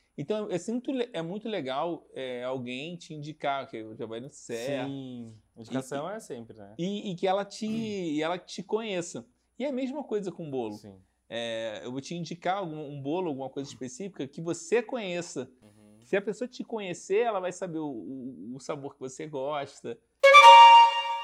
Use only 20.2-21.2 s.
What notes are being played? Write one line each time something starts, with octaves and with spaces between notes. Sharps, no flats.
C#5
D6
A#5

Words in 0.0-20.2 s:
Então, é muito, é muito legal é, alguém te indicar que eu trabalho no CER. Sim, indicação e, é sempre, né? E, e que ela te, hum. ela te conheça. E é a mesma coisa com bolo. Sim. É, eu vou te indicar algum, um bolo, alguma coisa específica que você conheça. Uhum. Se a pessoa te conhecer, ela vai saber o, o, o, sabor que você gosta.